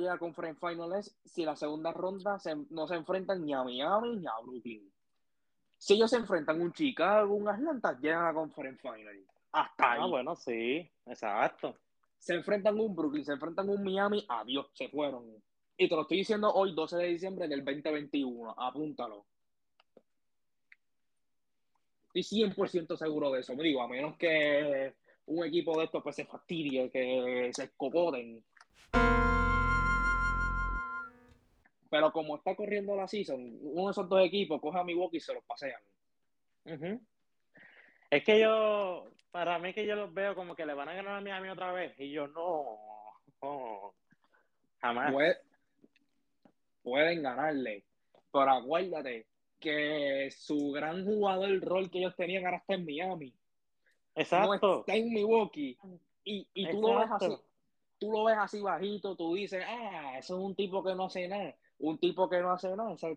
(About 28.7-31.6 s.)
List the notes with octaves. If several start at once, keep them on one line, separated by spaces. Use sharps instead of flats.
F1 A#3 B3 C6 F6